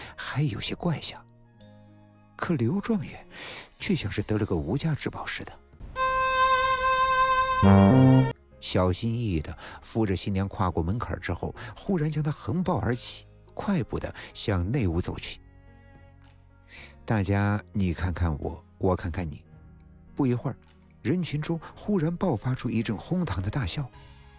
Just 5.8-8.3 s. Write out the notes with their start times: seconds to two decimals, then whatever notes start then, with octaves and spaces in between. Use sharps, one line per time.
5.97 C5
6.80 C5
7.63 G2 A#4
7.91 C3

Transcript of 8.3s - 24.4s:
小心翼翼的扶着新娘跨过门槛之后，忽然将她横抱而起，快步的向内屋走去。大家你看看我，我看看你，不一会儿，人群中忽然爆发出一阵哄堂的大笑。